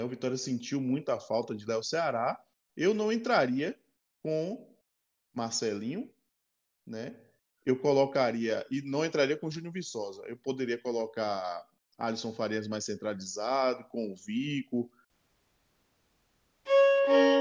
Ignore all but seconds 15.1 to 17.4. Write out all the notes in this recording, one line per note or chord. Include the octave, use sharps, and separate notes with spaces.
C#5
C#4 A#4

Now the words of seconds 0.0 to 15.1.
O Vitória sentiu muita falta de Léo Ceará. Eu não entraria com Marcelinho, né? eu colocaria, e não entraria com Júnior Viçosa, eu poderia colocar Alisson Farias mais centralizado, com o Vico,